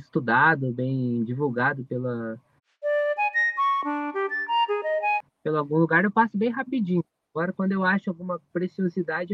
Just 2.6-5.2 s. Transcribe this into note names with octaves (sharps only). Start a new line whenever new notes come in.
D5
G#5
A#6
C#6
D4
G4
A6
A#5
G#4
D#5
G#5